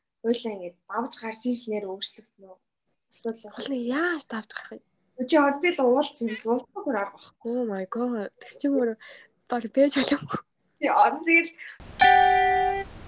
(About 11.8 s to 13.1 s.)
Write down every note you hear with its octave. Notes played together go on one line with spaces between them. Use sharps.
G4 F#5 G5 A6